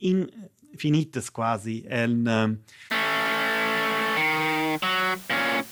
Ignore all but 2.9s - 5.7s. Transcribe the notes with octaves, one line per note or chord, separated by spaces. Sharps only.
A3 C#4
D#3
F#3
A#2 C#4